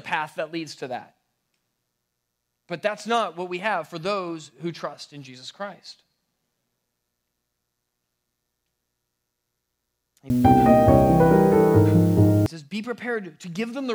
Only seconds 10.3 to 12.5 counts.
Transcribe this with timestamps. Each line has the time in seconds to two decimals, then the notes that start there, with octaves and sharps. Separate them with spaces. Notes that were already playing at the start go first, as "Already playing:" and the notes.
Already playing: B2
10.44 C2 G5
10.66 A#2 D#5
10.87 C2 C#5
11.09 E3
11.20 B4
11.31 G3 A#4
11.52 E3 A4
11.74 G#2 A#4
11.94 F3
12.17 G#2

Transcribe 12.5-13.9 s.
says, Be prepared to give them the